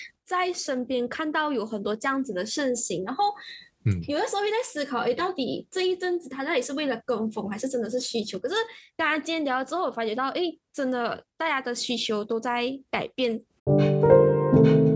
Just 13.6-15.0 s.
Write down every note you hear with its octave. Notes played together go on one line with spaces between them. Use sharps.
D3 G3 D4
A#4
C5
C3 D#3 A3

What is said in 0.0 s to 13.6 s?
在身边看到有很多这样子的盛行，然后嗯有的时候会在思考，诶，到底这一阵子他到底是为了跟风，还是真的是需求？可是大家今天聊了之后，我发觉到，诶，真的大家的需求都在改变，